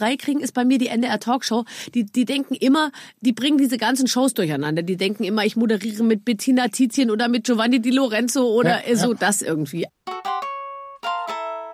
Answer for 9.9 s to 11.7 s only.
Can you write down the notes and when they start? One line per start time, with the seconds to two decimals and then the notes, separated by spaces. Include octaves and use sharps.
10.07 F#4 A4
10.25 G4 F#5 G5 C6
10.42 C#5
11.03 A#4 F5 A5 C6
11.27 E4 A4 E5 A#5